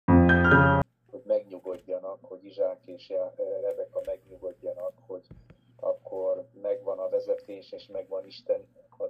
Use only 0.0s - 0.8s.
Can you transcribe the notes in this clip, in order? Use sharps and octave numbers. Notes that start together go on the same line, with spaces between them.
F2
G6
F6
C#3 G6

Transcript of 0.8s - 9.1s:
hogy megnyugodjanak, hogy Izsák és Rebeka megnyugodjanak, hogy akkor megvan a vezetés, és megvan Isten,